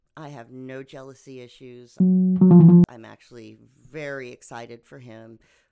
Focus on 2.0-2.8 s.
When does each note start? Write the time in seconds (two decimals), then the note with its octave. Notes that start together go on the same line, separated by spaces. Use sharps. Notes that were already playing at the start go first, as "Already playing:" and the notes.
Already playing: F#3
2.41 F#3
2.51 F3
2.60 E3
2.68 F3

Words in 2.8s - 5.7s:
I'm actually very excited for him